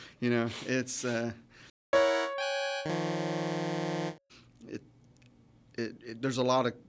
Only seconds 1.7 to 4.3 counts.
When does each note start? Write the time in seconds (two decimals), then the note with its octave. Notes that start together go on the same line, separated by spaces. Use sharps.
1.93 E4 A#4 C#5 F#5
2.38 G5 G#5 F#6
2.85 D#3 F3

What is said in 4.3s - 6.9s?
it, it, it, There's a lot of